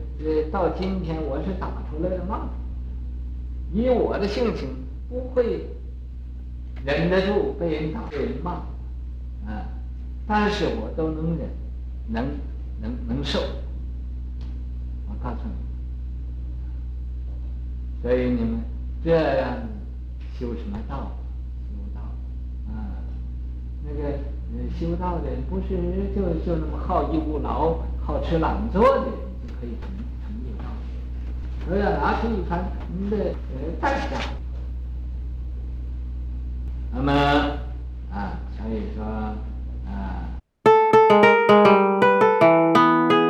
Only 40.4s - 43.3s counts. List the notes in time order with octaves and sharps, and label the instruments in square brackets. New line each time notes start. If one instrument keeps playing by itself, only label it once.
[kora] A4
A4
G#3
A#4
G#3
G3
B4
A4
E3
B3
G#4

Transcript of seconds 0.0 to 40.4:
呃到今天我是打出来的骂，以我的性情不会忍得住被人打被人骂，啊，但是我都能忍，能能能受。告诉你，所以你们这样修什么道？修道啊，那个修道的不是就就那么好逸恶劳、好吃懒做的就可以成成就道，都要拿出一番你的呃代价。那么啊，所以说啊，